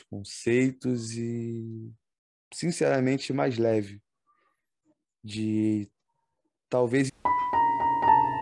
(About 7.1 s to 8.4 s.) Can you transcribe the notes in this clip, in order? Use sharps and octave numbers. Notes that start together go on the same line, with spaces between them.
B5
A#5
A#5
A#5
A5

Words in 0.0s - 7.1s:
conceitos e, sinceramente, mais leve. De talvez